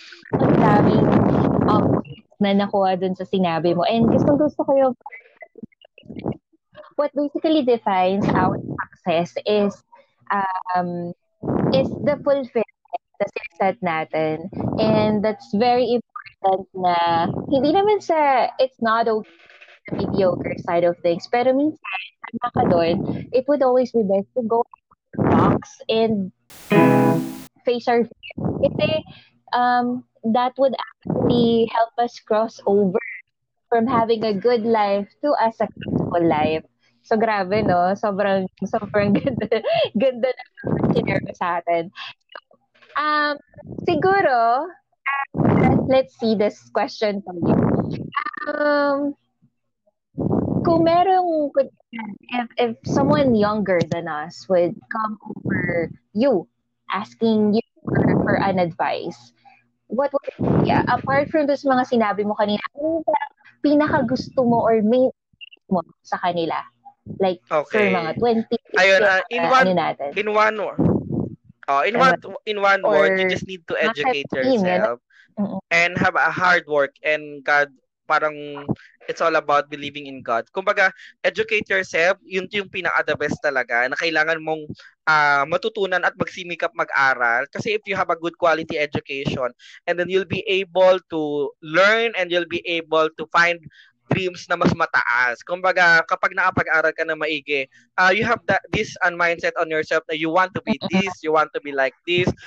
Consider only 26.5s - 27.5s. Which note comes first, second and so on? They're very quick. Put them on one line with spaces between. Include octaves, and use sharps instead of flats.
G#3 E3 C3